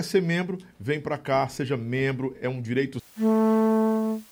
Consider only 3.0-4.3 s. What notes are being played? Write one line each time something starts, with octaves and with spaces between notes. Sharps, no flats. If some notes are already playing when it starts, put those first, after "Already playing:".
A3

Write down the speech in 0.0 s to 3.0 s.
ser membro, vem para cá, seja membro, é um direito